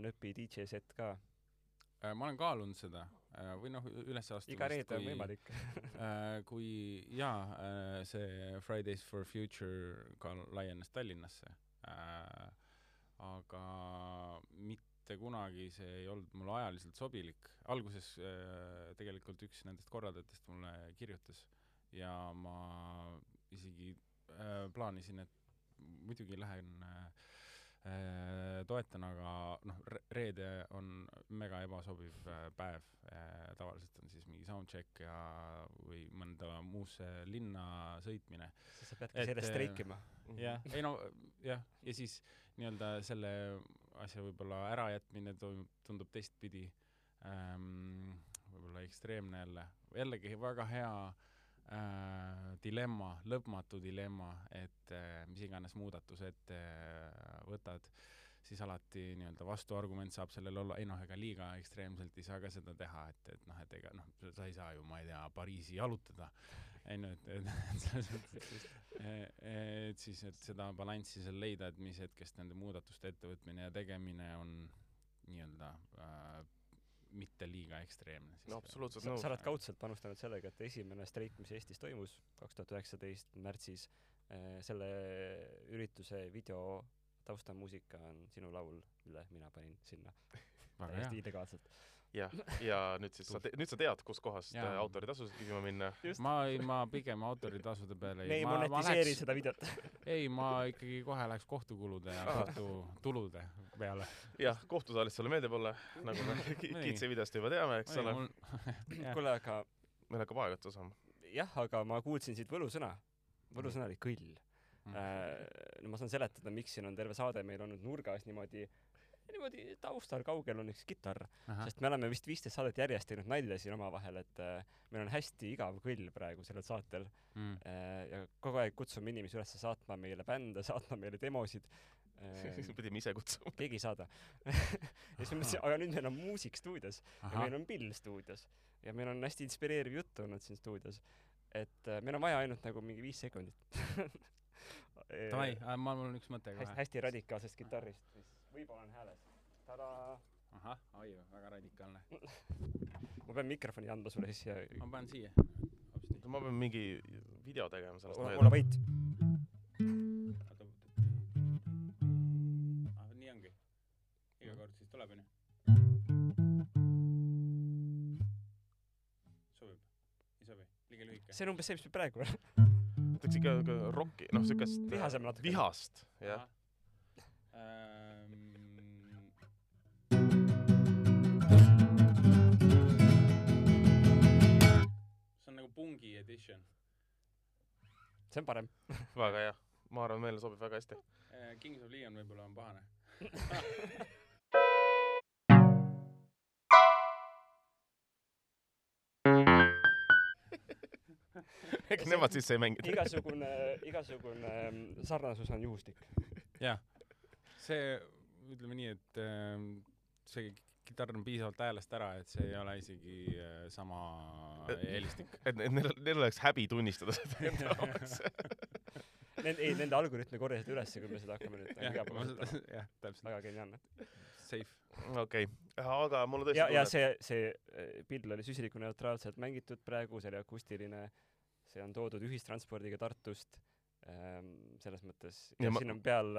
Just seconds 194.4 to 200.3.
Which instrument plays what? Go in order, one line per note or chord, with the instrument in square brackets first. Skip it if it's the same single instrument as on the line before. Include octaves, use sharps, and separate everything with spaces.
[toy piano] A#4 C#5 F5 [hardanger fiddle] B4
[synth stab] A#2 C#3 F#3
E5 F#5 B5 C6 D6
[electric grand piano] C#3
F2
G6
G6
F#6